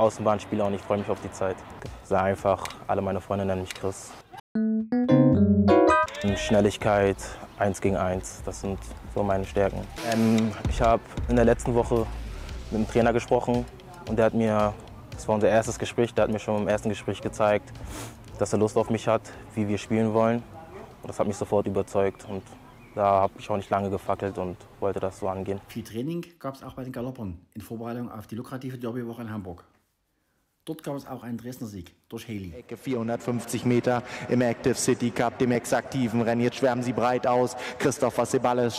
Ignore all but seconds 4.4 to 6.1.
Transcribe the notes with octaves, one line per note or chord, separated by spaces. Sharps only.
A3
B3
C#3 B3 C4 D#4 C5
F#2 G3 G#3
D#4 E4 F#4 B4 C#5 F5
D#5 B5 D#6 G6